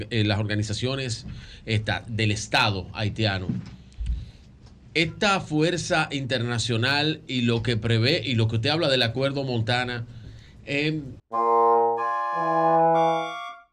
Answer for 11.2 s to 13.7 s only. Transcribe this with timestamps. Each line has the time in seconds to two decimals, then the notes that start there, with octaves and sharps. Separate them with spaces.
11.33 A#2 A#3 F4
11.97 F4 D5 G#5
12.35 E3
12.94 F5 C#6 D6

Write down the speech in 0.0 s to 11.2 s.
las organizaciones esta- del Estado haitiano, esta fuerza internacional y lo que prevé y lo que usted habla del acuerdo Montana, eh,